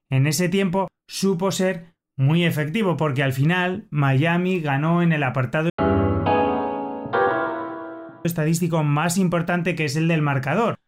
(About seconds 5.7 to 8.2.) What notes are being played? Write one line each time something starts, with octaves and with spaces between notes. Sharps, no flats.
E2 G2 C#4 E5
A3 B3 C#4 D#4 G#4
F4 G4 A#4 B4 C#5
E4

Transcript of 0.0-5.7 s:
en ese tiempo supo ser muy efectivo porque al final Miami ganó en el apartado